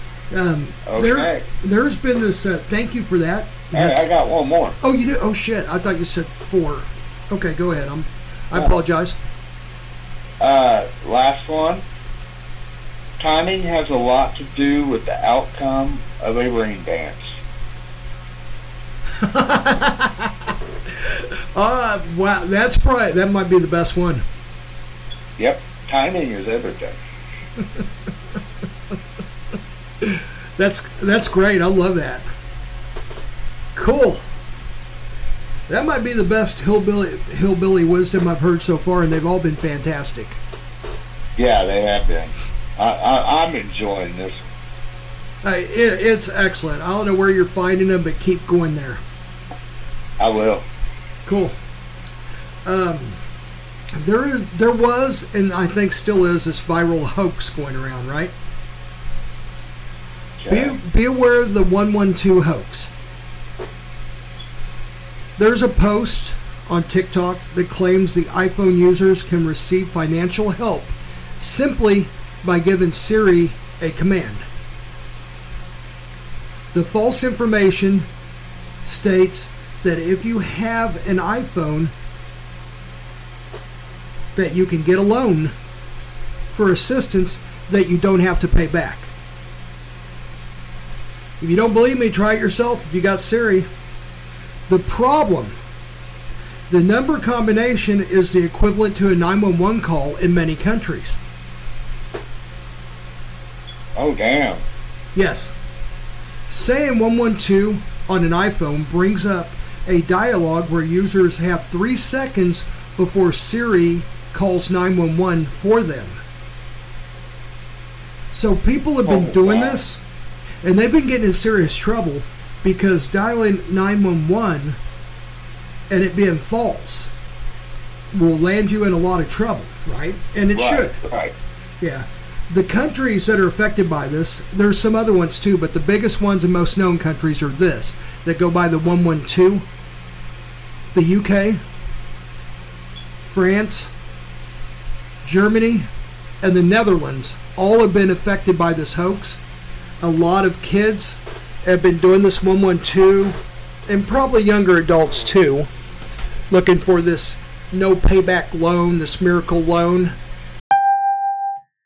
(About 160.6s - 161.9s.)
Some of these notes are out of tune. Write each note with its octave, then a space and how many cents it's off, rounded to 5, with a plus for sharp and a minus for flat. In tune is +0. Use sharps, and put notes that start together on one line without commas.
G5 +15